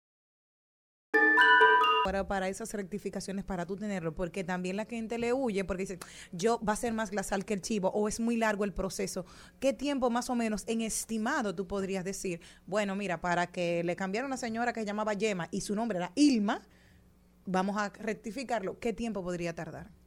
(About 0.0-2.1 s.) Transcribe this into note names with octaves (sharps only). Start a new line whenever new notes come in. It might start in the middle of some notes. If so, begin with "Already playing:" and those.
D#4 A4 A6
B5 F#6 G6 F#7
A4 B5
D#6 F7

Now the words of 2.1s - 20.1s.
ahora para esas rectificaciones para tú tenerlo? porque también la gente le huye porque dice yo va a ser más glacial que el chivo o es muy largo el proceso ¿qué tiempo más o menos en estimado tú podrías decir bueno mira para que le cambiara una señora que se llamaba Yema y su nombre era Ilma vamos a rectificarlo, ¿qué tiempo podría tardar?